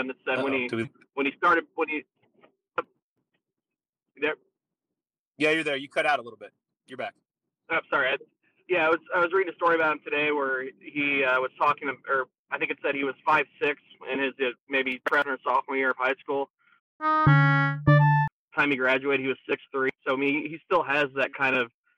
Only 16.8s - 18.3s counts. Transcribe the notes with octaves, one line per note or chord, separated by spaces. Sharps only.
D#4
D3 C#4
D3 D5
A5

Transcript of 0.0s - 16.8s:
him that said Uh-oh. when he we... when he started when he there. Yeah, you're there. You cut out a little bit. You're back. I'm oh, sorry. I, yeah, I was I was reading a story about him today where he uh, was talking, or I think it said he was five six in his uh, maybe freshman or sophomore year of high school,